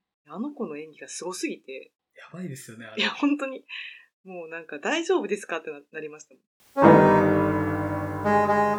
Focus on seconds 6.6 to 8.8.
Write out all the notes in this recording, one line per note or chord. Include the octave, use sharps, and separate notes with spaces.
C#4
G1 G2 D#3 G3 B3 D#4
G#3
G#3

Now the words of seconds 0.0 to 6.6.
あの子の演技がすごすぎて、やばいですよね、あれ。いや、本当に、もうなんか大丈夫ですか？ってななりましたもん。